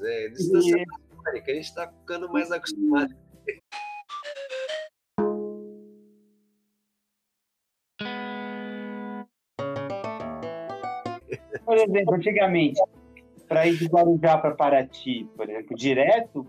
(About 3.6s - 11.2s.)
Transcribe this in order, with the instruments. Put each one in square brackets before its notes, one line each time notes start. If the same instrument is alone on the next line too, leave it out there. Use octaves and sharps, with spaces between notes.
[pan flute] G#5
D6
D5
C#5
C5
D#5
[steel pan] G#3 F4
[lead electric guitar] G#3 B3
[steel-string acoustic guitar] C#3
C#3
G3
A3
D#2
E3
G4
F#5
F4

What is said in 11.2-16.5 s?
Por exemplo, antigamente, para ir de Guarujá para Paraty, por exemplo, direto,